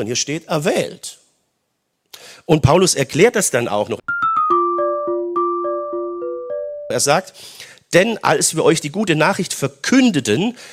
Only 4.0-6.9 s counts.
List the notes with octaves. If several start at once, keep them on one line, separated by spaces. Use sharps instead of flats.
F6
E6
D#6
F4 D6
D5
F4
F4 D6
D5
F4
B4
D5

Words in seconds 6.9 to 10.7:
Er sagt, denn als wir euch die gute Nachricht verkündeten,